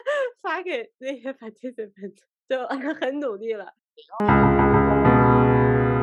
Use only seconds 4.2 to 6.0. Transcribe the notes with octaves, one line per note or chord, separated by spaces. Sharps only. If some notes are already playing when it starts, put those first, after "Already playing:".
Already playing: G#3
C#2
C#2
C#2
C#2
G#3
B2